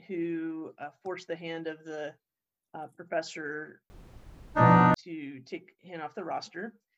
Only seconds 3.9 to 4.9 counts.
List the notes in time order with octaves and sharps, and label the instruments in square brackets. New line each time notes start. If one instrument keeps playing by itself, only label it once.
[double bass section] B2 F3 [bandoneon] D4 D#4